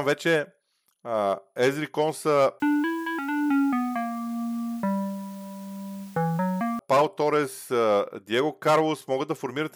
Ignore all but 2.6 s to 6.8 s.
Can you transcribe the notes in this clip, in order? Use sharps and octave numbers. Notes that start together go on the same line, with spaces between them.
D4
E4
E4
C#4
D4
C#4
B3
A#3
G3
E3
F#3
A#3